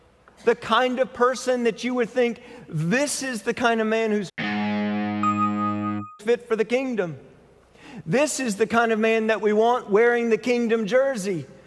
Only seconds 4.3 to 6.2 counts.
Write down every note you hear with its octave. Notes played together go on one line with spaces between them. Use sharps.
D#2 G#2
D#6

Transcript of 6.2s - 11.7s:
fit for the kingdom. This is the kind of man that we want wearing the kingdom jersey.